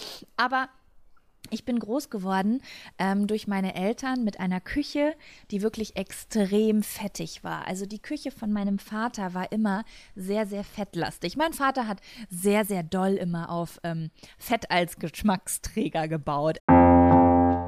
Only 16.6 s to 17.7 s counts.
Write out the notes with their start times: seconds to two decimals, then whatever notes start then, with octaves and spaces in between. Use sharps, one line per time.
16.69 F2
17.11 F2